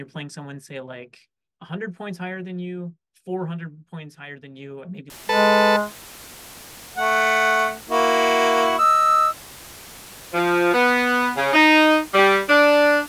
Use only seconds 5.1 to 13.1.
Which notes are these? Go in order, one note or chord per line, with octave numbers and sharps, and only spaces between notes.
G#3 A4 B4 A5
A3 F#5
A#3 E4 F#4
D#5 E6
F3
B3
C#3
D#4
G3
D4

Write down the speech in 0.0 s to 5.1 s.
you're playing someone, say, like 100 points higher than you, 400 points higher than you, and maybe